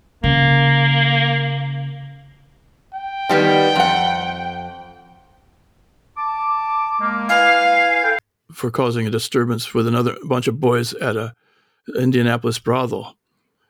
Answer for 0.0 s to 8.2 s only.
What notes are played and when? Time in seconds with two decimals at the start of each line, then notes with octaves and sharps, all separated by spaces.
0.24 C#3 A#3
2.94 G5
3.29 D#3 G3 B3
3.76 F2 F#5
6.17 A5 D6
7.00 G#3 A#3
7.29 E4 B4 F5 G#5
8.04 A4 G5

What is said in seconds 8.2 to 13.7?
for causing a disturbance with another bunch of boys at a Indianapolis brothel